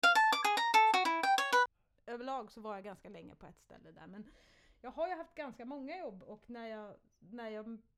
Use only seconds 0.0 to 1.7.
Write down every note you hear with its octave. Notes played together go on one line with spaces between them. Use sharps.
F5
A5
D6
G#4
A#5
A4
F#4
E4
G5
C#5
B4